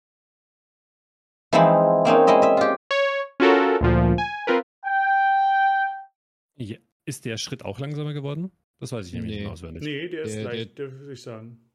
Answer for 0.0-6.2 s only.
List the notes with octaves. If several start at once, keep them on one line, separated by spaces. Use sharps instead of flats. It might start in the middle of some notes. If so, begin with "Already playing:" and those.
E3 F3 G#3 C4 D#4 E4
A#3 C4 C#4 D#4
G#3 E4 D#5 E5
D#5 E5
F4 G4
C#5
C#4 F4 F#4 A4 A#4
D2 A#2 F3
G#5
C4 F4 A#4 B4
G5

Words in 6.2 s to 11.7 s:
Ja. Ist der Schritt auch langsamer geworden? Das weiß ich nämlich Nee. nicht mehr auswendig. Nee, der ist Der- leicht, der, würde ich sagen.